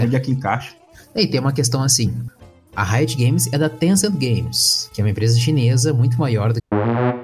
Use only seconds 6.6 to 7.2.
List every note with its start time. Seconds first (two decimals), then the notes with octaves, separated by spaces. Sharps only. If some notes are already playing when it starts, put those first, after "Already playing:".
6.72 G#2
6.84 A#2
6.97 B2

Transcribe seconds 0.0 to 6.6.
Onde é que encaixa. E tem uma questão assim. A Riot Games é da Tencent Games, que é uma empresa chinesa muito maior do